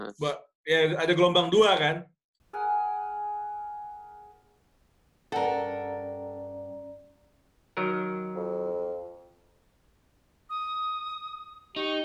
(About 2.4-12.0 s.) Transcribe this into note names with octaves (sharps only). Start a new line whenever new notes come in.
G#4 A#4 F#5 G#5
G2 C#4 A4 A#4 D5 F#5 A#5
D#3 F#3 A#4
F2
D#6
D#4 G4 C#6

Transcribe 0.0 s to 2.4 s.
Bawa, ya ada gelombang dua kan